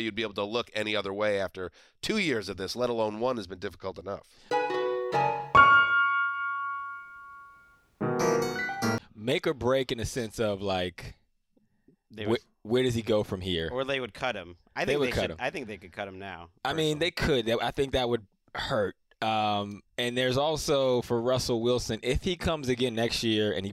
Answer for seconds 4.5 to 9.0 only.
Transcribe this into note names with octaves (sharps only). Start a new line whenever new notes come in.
B4 G#5
F#4 B4
F#2 C#3 A#4 D5 G#5 A5
C#6 F6
B2 D#3 G#3
E3 F3 A#3
F#5
F#6 B6
G5
A2 G#3 A#3 G4 F5